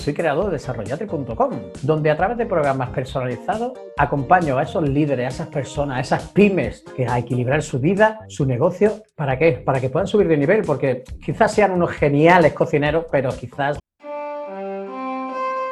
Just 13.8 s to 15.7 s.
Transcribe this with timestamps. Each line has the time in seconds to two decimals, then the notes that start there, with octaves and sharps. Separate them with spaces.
14.02 D4
14.50 G3
14.90 C4
15.32 C5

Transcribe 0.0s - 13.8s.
soy creador de desarrollate.com, donde a través de programas personalizados acompaño a esos líderes, a esas personas, a esas pymes que a equilibrar su vida, su negocio. ¿Para qué? Para que puedan subir de nivel, porque quizás sean unos geniales cocineros, pero quizás